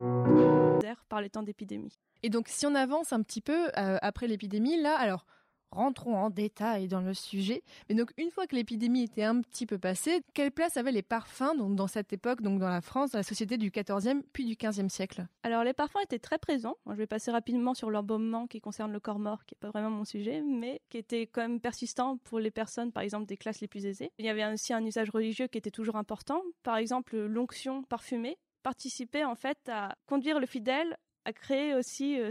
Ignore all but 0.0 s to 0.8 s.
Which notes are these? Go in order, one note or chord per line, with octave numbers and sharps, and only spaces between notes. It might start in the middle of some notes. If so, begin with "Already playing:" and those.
Already playing: B2 F#3 B3
D#3 F#3 B3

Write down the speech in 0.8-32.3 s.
air par les temps d'épidémie. Et donc, si on avance un petit peu euh, après l'épidémie, là, alors rentrons en détail dans le sujet. Mais donc, une fois que l'épidémie était un petit peu passée, quelle place avaient les parfums dans cette époque, donc dans la France, dans la société du XIVe puis du XVe siècle? Alors, les parfums étaient très présents. je vais passer rapidement sur l'embaumement qui concerne le corps mort, qui n'est pas vraiment mon sujet, mais qui était quand même persistant pour les personnes, par exemple, des classes les plus aisées. Il y avait aussi un usage religieux qui était toujours important. Par exemple, l'onction parfumée participait en fait à conduire le fidèle a créé aussi euh,